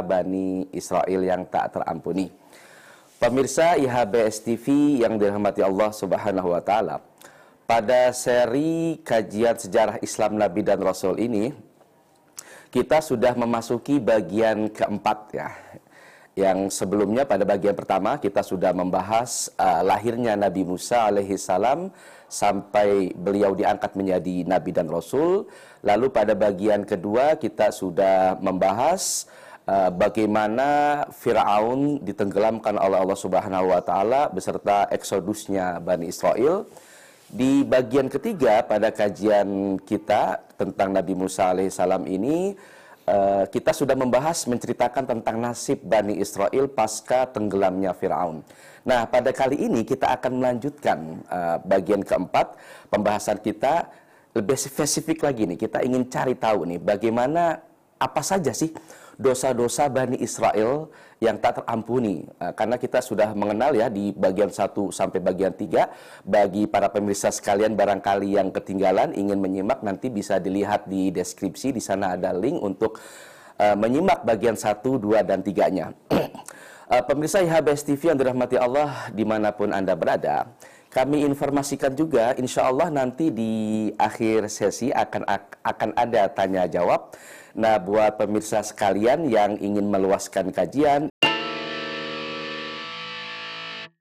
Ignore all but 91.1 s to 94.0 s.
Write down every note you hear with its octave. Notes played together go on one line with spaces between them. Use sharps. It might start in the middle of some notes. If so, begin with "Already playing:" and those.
D#2 E3 A3 E4 A4 F5 F7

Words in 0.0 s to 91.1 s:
Bani Israel yang tak terampuni. Pemirsa IHBS TV yang dirahmati Allah Subhanahu wa taala. Pada seri kajian sejarah Islam Nabi dan Rasul ini kita sudah memasuki bagian keempat ya. Yang sebelumnya pada bagian pertama kita sudah membahas uh, lahirnya Nabi Musa alaihi salam sampai beliau diangkat menjadi nabi dan rasul. Lalu pada bagian kedua kita sudah membahas uh, bagaimana Firaun ditenggelamkan oleh Allah Subhanahu wa taala beserta eksodusnya Bani Israel. Di bagian ketiga pada kajian kita tentang Nabi Musa alaihissalam ini Eh, kita sudah membahas menceritakan tentang nasib Bani Israel pasca tenggelamnya Firaun. Nah, pada kali ini kita akan melanjutkan uh, bagian keempat pembahasan kita lebih spesifik lagi nih. Kita ingin cari tahu nih bagaimana apa saja sih dosa-dosa Bani Israel yang tak terampuni. Uh, karena kita sudah mengenal ya di bagian 1 sampai bagian 3. Bagi para pemirsa sekalian barangkali yang ketinggalan ingin menyimak nanti bisa dilihat di deskripsi. Di sana ada link untuk uh, menyimak bagian 1, 2, dan 3-nya. uh, pemirsa IHBS TV yang dirahmati Allah di mana pun Anda berada. Kami informasikan juga, insya Allah nanti di akhir sesi akan akan ada tanya jawab Nah, buat pemirsa sekalian yang ingin meluaskan kajian,